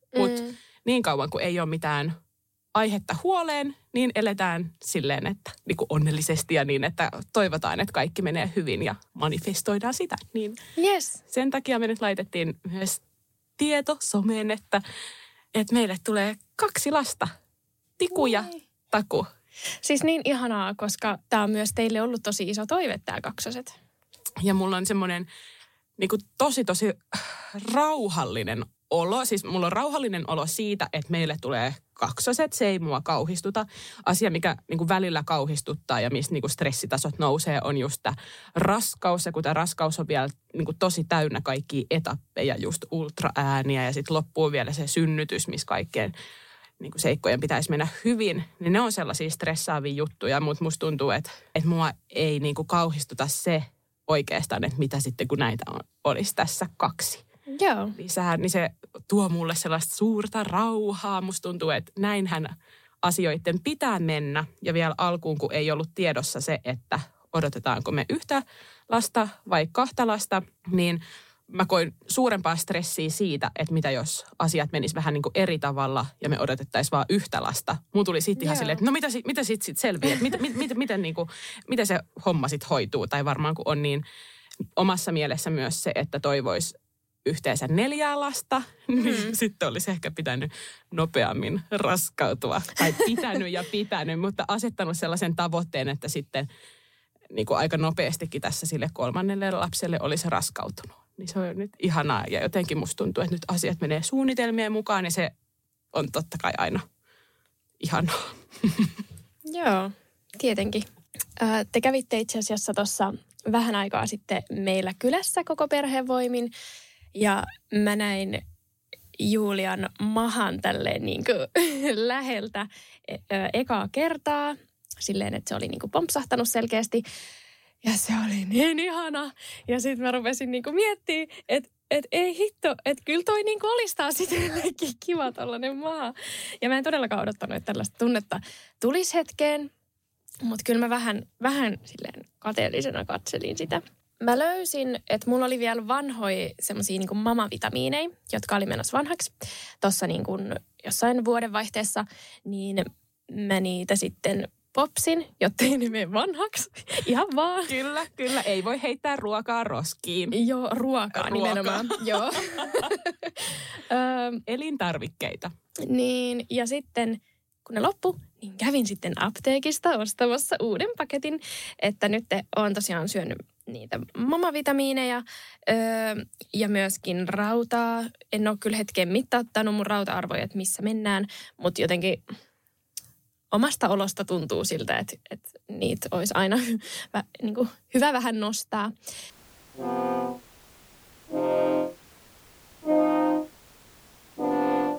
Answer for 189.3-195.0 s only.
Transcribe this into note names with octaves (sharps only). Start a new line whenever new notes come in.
C3 F3 B3
C3 F3 C4 D#4
F3 C4 D#4
C3 F3 B3 D4